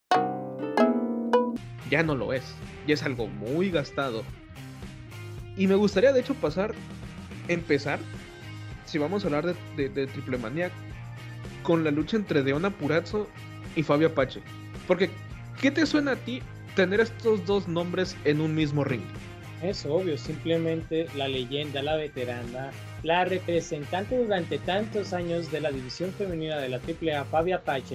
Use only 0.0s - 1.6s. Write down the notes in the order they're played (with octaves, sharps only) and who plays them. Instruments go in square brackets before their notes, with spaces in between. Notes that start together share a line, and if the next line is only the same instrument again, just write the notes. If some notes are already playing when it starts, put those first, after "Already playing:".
[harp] G2 C3 D4 [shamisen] D#3 F#4
[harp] D4 D#4 A4
[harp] A#3 B3 E4 [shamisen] G#4 E5
[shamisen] B4